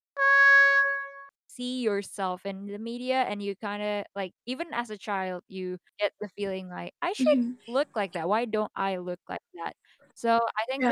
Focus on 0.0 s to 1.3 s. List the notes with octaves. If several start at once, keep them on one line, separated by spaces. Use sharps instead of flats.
C#5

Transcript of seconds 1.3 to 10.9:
see yourself in the media and you kinda like, even as a child, you get the feeling like, "I should Mhm. look like that. Why don't I look like that?" So, I think Yeah.